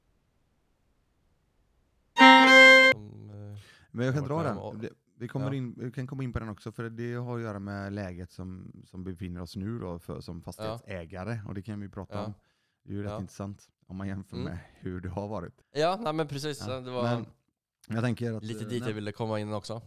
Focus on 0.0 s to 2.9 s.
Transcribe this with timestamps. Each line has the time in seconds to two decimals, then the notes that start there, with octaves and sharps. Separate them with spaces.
2.17 C4 A#5
2.45 C5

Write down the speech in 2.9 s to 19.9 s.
Som, eh, Men jag kan dra den. Vi, kommer Ja. in, vi kan komma in på den också, för det har att göra med läget som, som befinner oss nu då, för, som fastighetsägare. Och det kan vi prata Ja. om. Det är ju rätt Ja. intressant om man jämför Mm. med hur det har varit. ja, nej men precis. Ja, Det var men jag tänker att, lite eh, dit nej, jag ville komma in också.